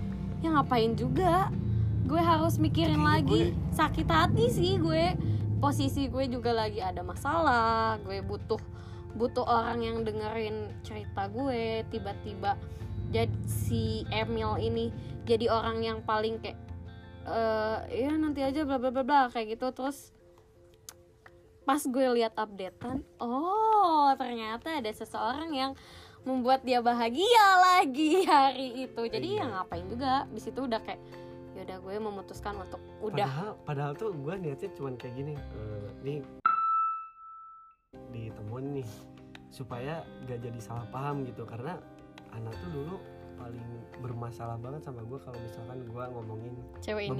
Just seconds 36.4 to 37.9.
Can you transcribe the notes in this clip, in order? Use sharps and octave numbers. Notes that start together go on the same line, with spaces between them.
E6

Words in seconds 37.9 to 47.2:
ditemuin nih supaya gak jadi salah paham gitu. Karena anak tuh dulu paling bermasalah banget sama gue kalau misalkan gue ngomongin cewek ini.